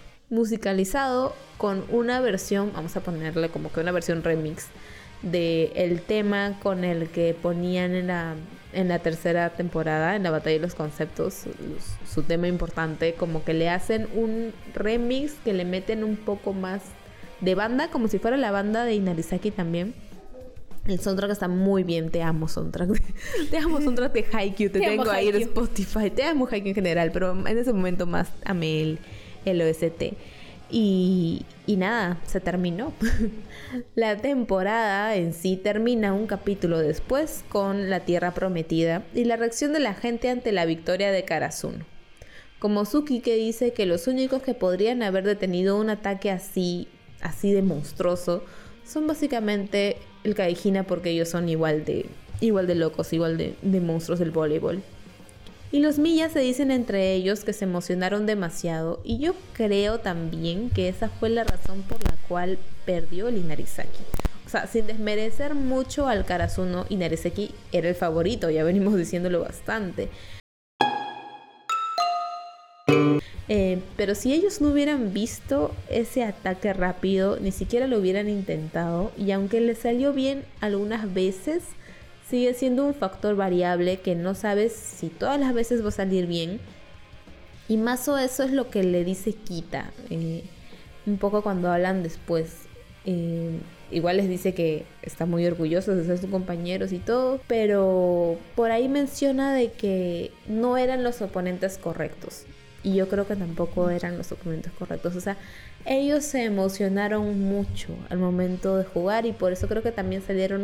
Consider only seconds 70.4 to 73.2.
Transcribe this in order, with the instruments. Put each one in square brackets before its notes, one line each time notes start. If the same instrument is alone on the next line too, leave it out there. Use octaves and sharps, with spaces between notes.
[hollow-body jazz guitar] G#5
[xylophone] E6 E7
F5 D#6 F7
[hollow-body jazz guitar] D3 [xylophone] G4 A#4 D7